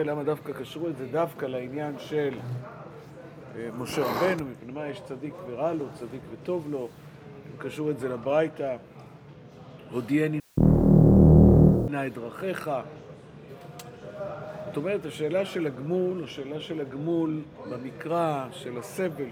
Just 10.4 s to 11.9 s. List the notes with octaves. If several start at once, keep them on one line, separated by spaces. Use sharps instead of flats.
D#1